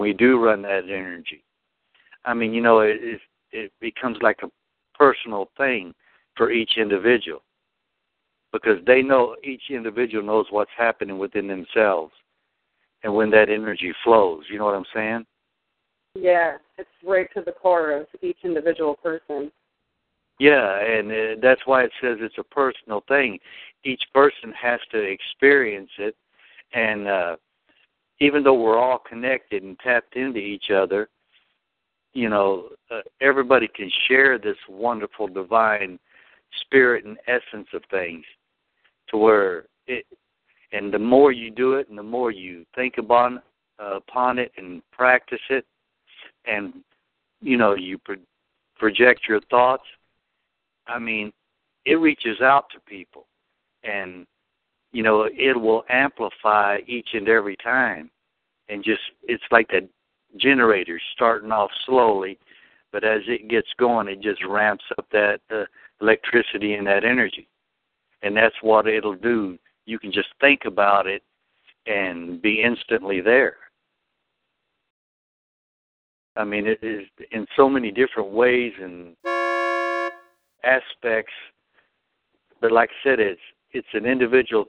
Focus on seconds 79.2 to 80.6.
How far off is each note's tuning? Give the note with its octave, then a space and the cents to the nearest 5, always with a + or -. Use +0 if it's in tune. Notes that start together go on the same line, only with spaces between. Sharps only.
F4 -15 C#5 +0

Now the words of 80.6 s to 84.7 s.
aspects. But like I said, it's it's an individual